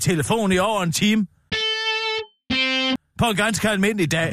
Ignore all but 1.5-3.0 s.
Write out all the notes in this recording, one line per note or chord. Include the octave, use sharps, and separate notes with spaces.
A4
C4